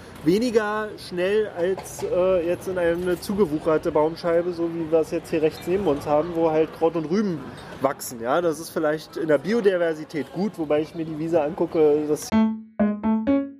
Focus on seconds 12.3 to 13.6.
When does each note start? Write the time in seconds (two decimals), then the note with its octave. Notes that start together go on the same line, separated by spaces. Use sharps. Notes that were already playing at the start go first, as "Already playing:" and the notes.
12.32 A3
12.79 G#3
13.03 A3
13.27 C#4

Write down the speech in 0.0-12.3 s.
weniger schnell als äh, jetzt in eine zugewucherte Baumscheibe, so wie wir es jetzt hier rechts neben uns haben, wo halt Kraut und Rüben wachsen. Ja, das ist vielleicht in der Biodiversität gut, wobei ich mir die Wiese angucke, dass